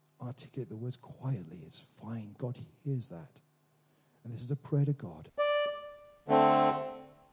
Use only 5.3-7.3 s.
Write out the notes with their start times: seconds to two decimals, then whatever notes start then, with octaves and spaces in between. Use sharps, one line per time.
5.38 D5
6.28 D3 A3 C4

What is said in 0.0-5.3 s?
articulate the words quietly. It's fine. God hears that. And this is a prayer to God.